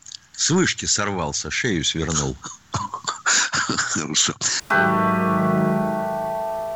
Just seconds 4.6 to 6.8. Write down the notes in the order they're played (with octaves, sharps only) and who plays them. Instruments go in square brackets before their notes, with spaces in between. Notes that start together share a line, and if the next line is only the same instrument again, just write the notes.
[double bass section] G#2 D#3 F#3 [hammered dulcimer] A3 G4 B4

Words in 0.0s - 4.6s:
с вышки сорвался, шею свернул. Хорошо.